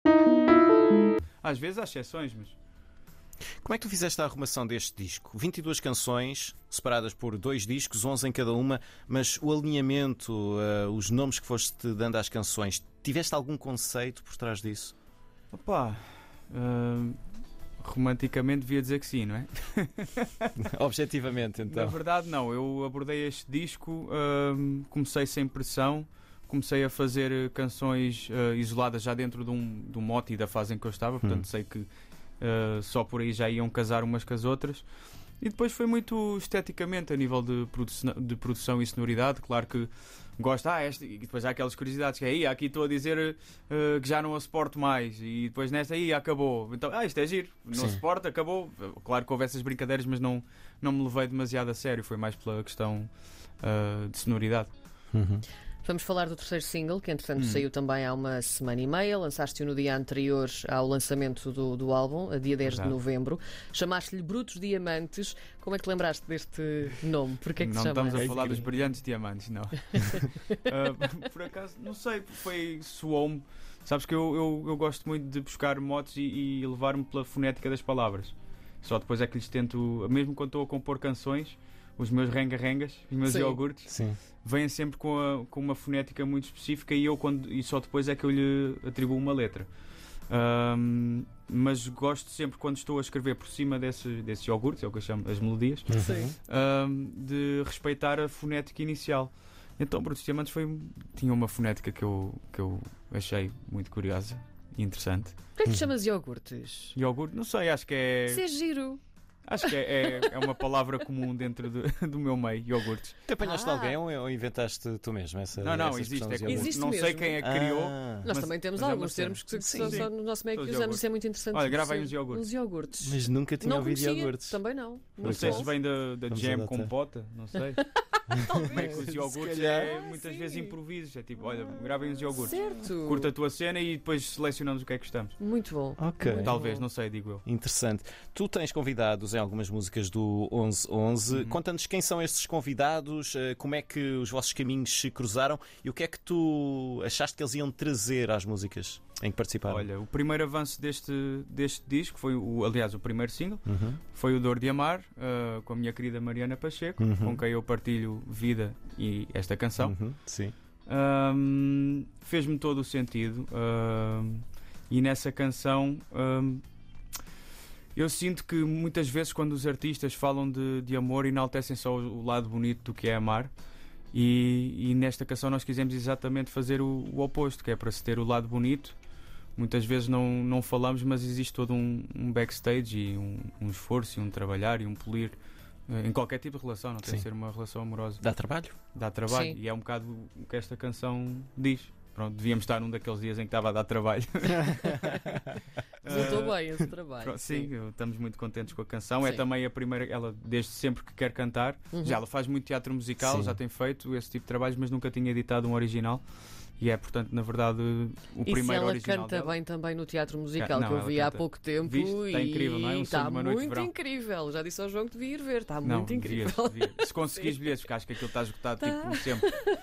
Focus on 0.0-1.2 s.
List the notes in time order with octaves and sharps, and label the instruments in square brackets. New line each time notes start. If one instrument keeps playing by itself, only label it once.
[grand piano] D#4 [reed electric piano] E4
[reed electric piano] B3
[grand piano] E4 [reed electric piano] F4
[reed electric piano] A4
G#3